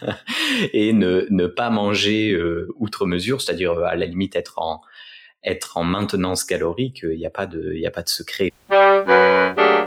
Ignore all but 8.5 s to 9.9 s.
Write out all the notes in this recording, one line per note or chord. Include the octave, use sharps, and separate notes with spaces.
G3
F#2 B4
F#3 A3 A#3 D4 G4 G#4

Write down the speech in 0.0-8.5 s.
et ne, ne pas manger euh, outre mesure, c'est-à-dire à la limite être en être en maintenance calorique, il n'y a pas de il y a pas de secret